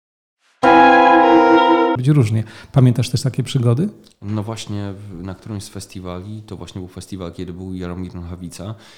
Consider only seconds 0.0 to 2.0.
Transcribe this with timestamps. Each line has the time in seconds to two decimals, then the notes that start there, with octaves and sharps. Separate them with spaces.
0.63 C4 E4 B4 F5 G#5
1.20 A#4